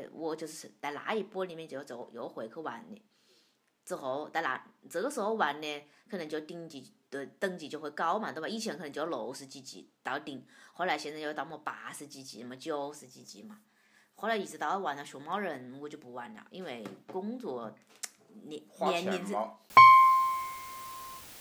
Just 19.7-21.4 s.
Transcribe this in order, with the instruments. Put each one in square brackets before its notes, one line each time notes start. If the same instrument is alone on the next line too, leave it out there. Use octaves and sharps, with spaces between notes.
[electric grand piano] C6 C#7